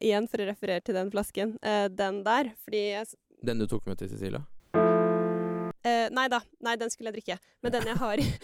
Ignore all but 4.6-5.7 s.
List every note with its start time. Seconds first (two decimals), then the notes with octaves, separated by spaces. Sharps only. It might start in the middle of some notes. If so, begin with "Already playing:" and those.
4.74 F3 A3 E4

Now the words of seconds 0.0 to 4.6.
igjen, for å referere til den flasken. Uh, den der, fordi jeg Den du tok med til Cecilia?